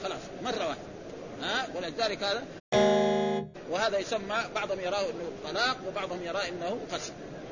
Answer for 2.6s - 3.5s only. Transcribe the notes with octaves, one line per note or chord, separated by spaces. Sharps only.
D#2 G#3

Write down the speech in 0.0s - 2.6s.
خلاص مرة واحدة. ها؟ ولذلك هذا